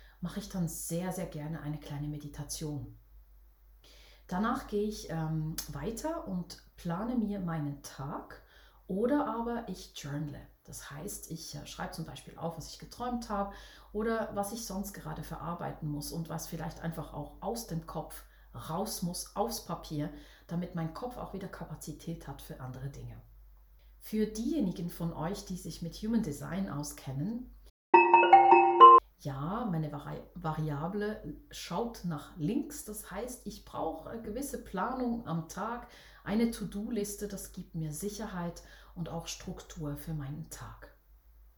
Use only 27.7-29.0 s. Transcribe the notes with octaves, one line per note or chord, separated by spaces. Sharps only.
F4 A#5
A#5
C5
G5
F4 A#5
A#4 C6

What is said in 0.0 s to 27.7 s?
mache ich dann sehr, sehr gerne eine kleine Meditation. Danach gehe ich ähm, weiter und plane mir meinen Tag oder aber ich journale. Das heißt, ich äh, schreibe zum Beispiel auf, was ich geträumt habe oder was ich sonst gerade verarbeiten muss und was vielleicht einfach auch aus dem Kopf raus muss, aufs Papier, damit mein Kopf auch wieder Kapazität hat für andere Dinge. Für diejenigen von euch, die sich mit Human Design auskennen,